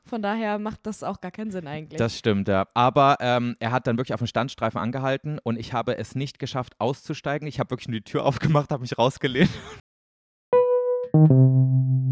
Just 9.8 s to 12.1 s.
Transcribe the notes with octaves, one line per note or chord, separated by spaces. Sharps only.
B4
D#3
C3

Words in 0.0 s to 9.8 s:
Von daher macht das auch gar keinen Sinn eigentlich. Das stimmt, ja. Aber ähm, er hat dann wirklich auf dem Standstreifen angehalten und ich habe es nicht geschafft, auszusteigen. Ich habe wirklich nur die Tür aufgemacht, habe mich rausgelehnt